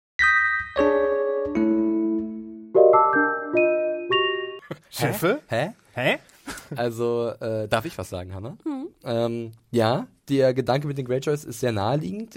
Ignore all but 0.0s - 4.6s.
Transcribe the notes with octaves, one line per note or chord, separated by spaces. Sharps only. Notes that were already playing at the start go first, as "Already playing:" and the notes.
D#6 G6 A#6 B6
D4 G#4 C#5 D5
A3 E4
F#4 G4 A#4 D5 D#5 F5
A5 D6 E6 C7
D4 A#4 G6
F4 D#5 D#7
F#4 G4 C#6 A#6 F7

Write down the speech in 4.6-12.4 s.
Schiffe? Hä? Hä? Also, äh, darf ich was sagen, Hannah? Ähm, ja, der Gedanke mit den Greyjoys ist sehr naheliegend.